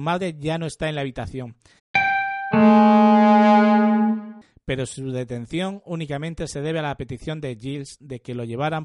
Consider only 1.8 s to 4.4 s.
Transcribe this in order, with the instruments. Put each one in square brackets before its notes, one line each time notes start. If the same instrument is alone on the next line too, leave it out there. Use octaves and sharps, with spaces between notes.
[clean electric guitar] G5
[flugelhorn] G#3 [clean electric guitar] A3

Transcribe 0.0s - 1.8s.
madre ya no está en la habitación,